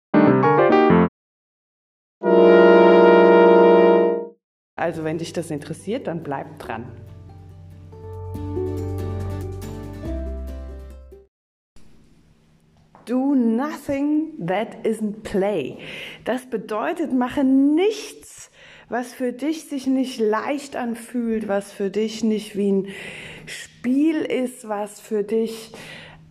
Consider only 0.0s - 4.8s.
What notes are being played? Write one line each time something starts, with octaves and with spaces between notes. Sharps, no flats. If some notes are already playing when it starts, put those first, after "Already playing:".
D#3 G3 A3 D4 D#4
C3 G3
D3 A#4 G#5 C#6
F4 G4 C5 D5
A#3 D#4 F#4 G4
F2 F3 A3
F#3 G#3 D4 E4 F4 A#4